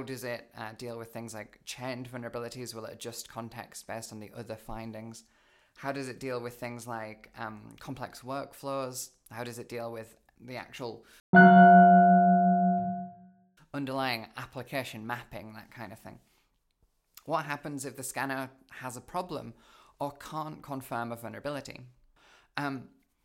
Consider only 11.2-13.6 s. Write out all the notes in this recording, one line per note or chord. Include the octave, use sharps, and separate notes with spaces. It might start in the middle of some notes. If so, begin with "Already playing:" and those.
F#3 F5 F#6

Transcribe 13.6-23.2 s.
underlying application mapping, that kind of thing? What happens if the scanner has a problem or can't confirm a vulnerability? Um,